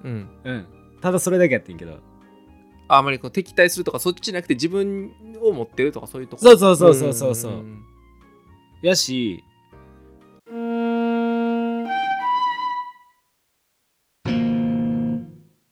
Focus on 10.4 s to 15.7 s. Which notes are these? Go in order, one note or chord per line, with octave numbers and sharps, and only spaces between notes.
A#3
G5
B5
G#1 B2 F3 A#3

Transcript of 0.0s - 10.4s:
うん。うん。ただそれだけやってんけどあまりこう敵対するとかそっちじゃなくて自分を持ってるとかそういうとこ？そうそうそうそうそうそう。やし